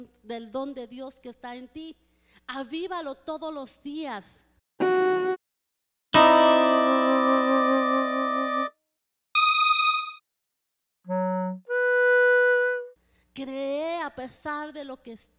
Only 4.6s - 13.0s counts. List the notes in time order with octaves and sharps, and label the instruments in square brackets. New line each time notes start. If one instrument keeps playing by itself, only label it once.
[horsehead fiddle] F#4
[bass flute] C4 [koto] D#4 [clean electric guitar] E4 [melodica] D5 D#5 D6
[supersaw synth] D#6
[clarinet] F#3
B4